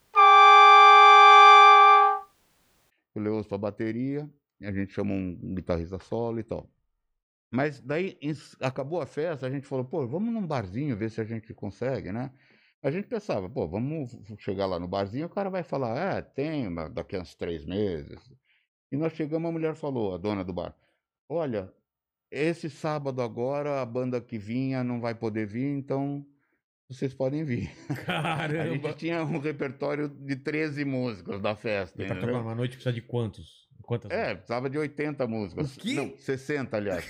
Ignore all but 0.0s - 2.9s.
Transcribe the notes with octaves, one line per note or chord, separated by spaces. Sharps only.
G#4 G5 D6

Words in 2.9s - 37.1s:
o Leos para bateria, a gente chamou um guitarrista solo e tal. Mas daí acabou a festa, a gente falou, pô, vamos num barzinho ver se a gente consegue, né? A gente pensava, pô, vamos chegar lá no barzinho, o cara vai falar, é, tem, mas daqui a uns três meses. E nós chegamos, a mulher falou, a dona do bar, olha, esse sábado agora a banda que vinha não vai poder vir, então vocês podem vir. A Caramba! gente tinha um repertório de 13 músicos da festa, E pra tocar uma noite precisa de quantos? Quantas? É, precisava de 80 músicas. O quê? Não, 60, aliás.